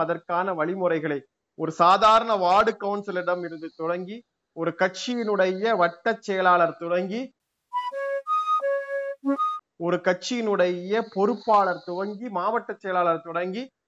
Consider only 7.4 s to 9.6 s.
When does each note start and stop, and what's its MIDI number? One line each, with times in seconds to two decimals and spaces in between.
7.73 7.88 83
7.92 8.16 73
8.27 8.58 87
8.61 9.10 73
9.24 9.36 61
9.36 9.54 87